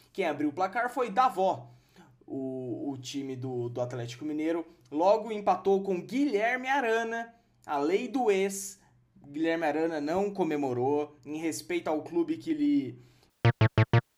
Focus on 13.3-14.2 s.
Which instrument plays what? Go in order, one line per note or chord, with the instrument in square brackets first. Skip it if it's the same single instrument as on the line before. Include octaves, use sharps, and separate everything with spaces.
[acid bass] A#2
A2
A2
A#2